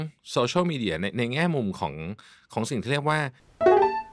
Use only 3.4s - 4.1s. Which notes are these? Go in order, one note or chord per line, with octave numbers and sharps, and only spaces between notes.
E5
F#4
G#4
G4
A5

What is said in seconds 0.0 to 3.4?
โซเชียลมีเดียในในแง่มุมของของสิ่งที่เรียกว่า